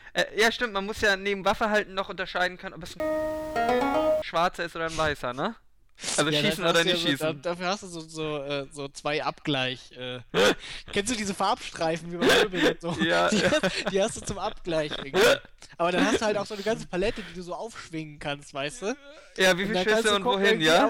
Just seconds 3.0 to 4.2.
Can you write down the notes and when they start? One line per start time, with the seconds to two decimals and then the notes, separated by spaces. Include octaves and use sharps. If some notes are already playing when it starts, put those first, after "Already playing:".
Already playing: D#4
3.56 A#3
3.69 B3
3.81 C#4
3.94 D#4